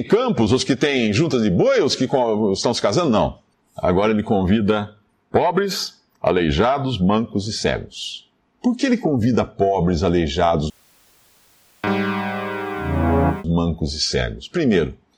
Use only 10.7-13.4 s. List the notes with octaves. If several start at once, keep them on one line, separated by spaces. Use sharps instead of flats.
G#2 G3
E2 C#3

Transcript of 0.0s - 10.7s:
campos, os que têm juntas de boi, os que estão se casando? Não. Agora ele convida pobres, aleijados, mancos e cegos. Por que ele convida pobres, aleijados,